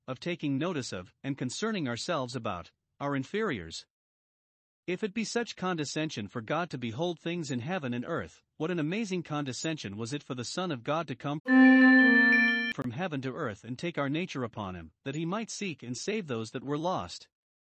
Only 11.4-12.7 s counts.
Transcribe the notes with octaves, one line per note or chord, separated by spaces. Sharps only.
C4 A6
D7
A6
A#3 G7
A6
D7
G7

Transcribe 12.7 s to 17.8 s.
from heaven to earth and take our nature upon him, that he might seek and save those that were lost.